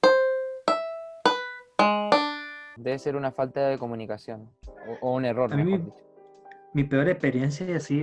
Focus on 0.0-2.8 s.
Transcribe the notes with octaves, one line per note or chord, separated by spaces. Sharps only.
C5
E5
B4
G#3
D4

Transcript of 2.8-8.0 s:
debe ser una falta de comunicación. O, o un error, A mí mejor me- dicho. Mi peor experiencia así